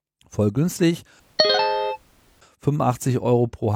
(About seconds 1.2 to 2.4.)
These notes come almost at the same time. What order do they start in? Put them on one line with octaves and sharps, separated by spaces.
D#5 G#4 C5 F#5 A5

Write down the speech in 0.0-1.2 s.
Voll günstig,